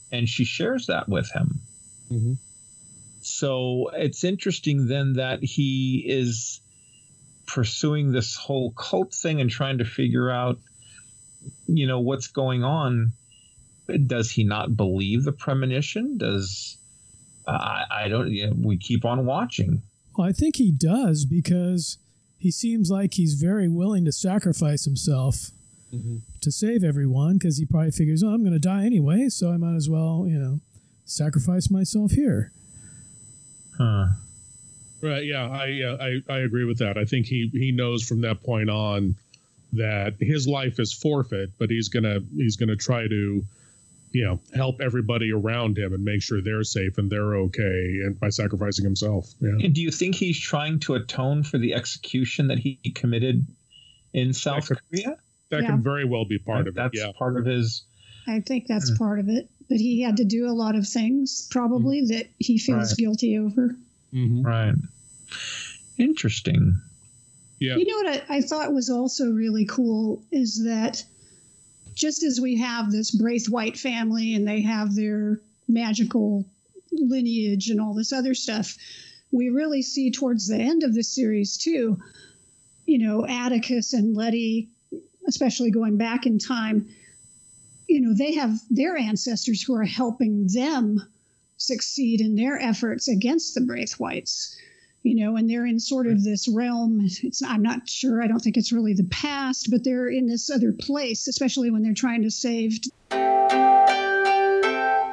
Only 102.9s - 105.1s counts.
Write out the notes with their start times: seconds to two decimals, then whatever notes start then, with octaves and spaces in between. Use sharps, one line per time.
103.11 A3 C4 G4
103.49 A3 C4 G4
103.87 G4 D5 G5
104.25 G4 D5 G5
104.63 C4 A4 E5 G5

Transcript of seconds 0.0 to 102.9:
and she shares that with him. Mm-hmm. So it's interesting then that he is pursuing this whole cult thing and trying to figure out, you know, what's going on. Does he not believe the premonition? Does uh, I, don't? Know, we keep on watching. Well, I think he does because he seems like he's very willing to sacrifice himself mm-hmm. to save everyone because he probably figures, oh, I'm going to die anyway, so I might as well, you know sacrifice myself here. Huh. Right. Yeah. I, uh, I I agree with that. I think he he knows from that point on that his life is forfeit, but he's gonna he's gonna try to you know help everybody around him and make sure they're safe and they're okay and by sacrificing himself. Yeah. And do you think he's trying to atone for the execution that he committed in South that could, Korea? That Yeah. can very well be part of That's it. Yeah. part of his. I think that's part of it. But he had to do a lot of things probably that he feels Right. guilty over. Mm-hmm. Right. Interesting. Yeah. You know what I, I thought was also really cool is that just as we have this Braithwhite family and they have their magical lineage and all this other stuff, we really see towards the end of the series too, you know, Atticus and Leti, especially going back in time, you know, they have their ancestors who are helping them succeed in their efforts against the Braithwhites you know, and they're in sort of this realm. It's I'm not sure. I don't think it's really the past, but they're in this other place, especially when they're trying to save